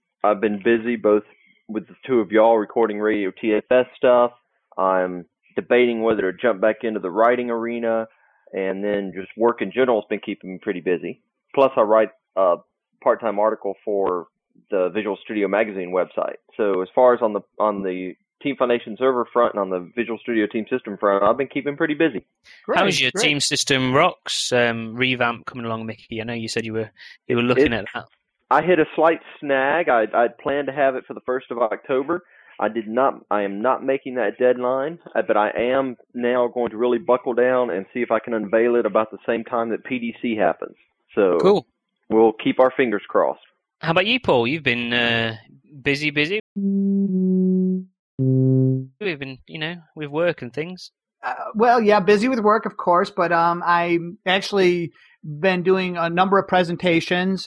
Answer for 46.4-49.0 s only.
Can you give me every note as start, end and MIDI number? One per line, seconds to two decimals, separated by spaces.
46.56 47.07 55
47.08 47.77 54
48.19 48.80 48